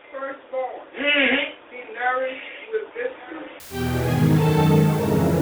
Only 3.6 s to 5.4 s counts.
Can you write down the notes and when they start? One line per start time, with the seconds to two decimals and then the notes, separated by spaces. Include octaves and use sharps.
3.69 E2 B2 G4 G5
4.00 G#2 D#3 G#4 G#5
4.31 F#2 D#3 A4 A5
4.61 G#2 D#3
4.92 F2 C#3 E3 A#4 A#5